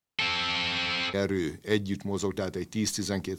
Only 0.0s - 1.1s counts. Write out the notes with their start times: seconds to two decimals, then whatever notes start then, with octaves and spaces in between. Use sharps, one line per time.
0.20 C4 A4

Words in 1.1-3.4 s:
erő együtt mozog, tehát egy 10-12